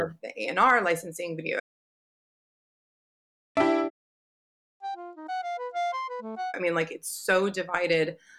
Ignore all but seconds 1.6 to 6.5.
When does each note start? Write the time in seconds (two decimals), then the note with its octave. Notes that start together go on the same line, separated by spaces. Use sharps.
3.57 D4 E4 G4 E5
4.83 G5
4.96 F4
5.16 D#4
5.28 F#5
5.43 F5
5.58 B4
5.74 F5
5.93 C6
6.09 B4
6.21 A3
6.37 F#5